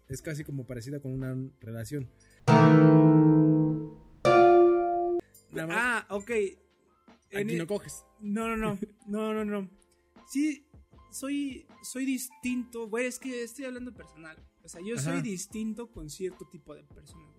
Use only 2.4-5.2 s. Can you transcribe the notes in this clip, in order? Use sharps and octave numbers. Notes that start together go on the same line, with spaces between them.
D#3 E3 A3
F4 D5